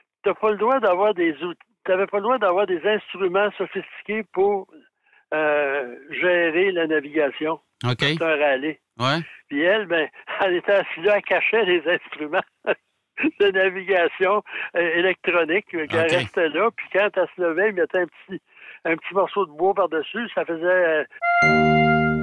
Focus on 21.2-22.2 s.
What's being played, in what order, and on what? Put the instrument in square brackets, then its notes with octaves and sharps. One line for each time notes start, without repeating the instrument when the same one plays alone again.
[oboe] F5
[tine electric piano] D#2 C7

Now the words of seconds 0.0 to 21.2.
t'as pas le droit d'avoir des outils. T'avais pas le droit d'avoir des instruments sophistiqués pour euh, gérer la navigation. OK. Rallye. Ouais. Puis elle, ben, elle était assise là, elle cachait les instruments de navigation euh, électronique, qu'elle restait là. Puis quand elle se levait, elle mettait un petit un petit morceau de bois par-dessus. Ça faisait, euh,